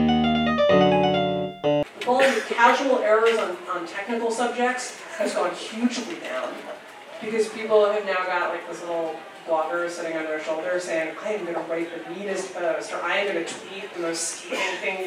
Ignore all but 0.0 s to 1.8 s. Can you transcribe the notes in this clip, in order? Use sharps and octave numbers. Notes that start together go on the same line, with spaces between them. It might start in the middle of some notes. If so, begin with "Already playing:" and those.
Already playing: D#2 D#3
F#5
F5
F5
D#5
D5
F#2 D3 D#5
F#5
G#5
F#5
F5
D3